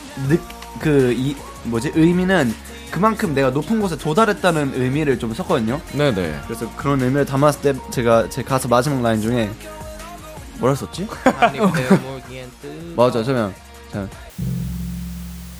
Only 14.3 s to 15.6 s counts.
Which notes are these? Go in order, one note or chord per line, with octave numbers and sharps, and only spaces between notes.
C2 C3 F3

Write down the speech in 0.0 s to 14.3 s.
느, 그, 이, 뭐지, 의미는 그만큼 내가 높은 곳에 도달했다는 의미를 좀 썼거든요. 네네. 그래서 그런 의미를 담았을 때 제가 제 가사 마지막 라인 중에 뭐라 썼지? 맞아, 잠깐.